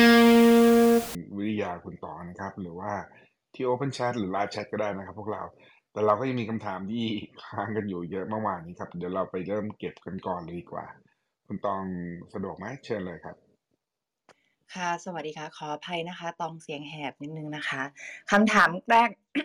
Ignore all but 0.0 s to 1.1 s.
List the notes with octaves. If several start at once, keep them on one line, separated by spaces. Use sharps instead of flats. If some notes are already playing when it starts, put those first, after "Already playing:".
Already playing: A#3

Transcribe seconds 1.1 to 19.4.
วิริยาคุณต่อนะครับ หรือว่า ที่ Open Chat หรือ Live Chat ก็ได้นะครับ พวกเรา แต่เราก็ยังมีคำถามที่ค้างกันอยู่เยอะมากๆนี้ครับ เดี๋ยวเราไปเริ่มเก็บกันก่อนเลยดีกว่าคุณตองสะดวกไหมเชิญเลยครับค่ะ สวัสดีค่ะ ขออภัยนะคะ ตองเสียงแหบนิดนึงนะคะคำถามแรก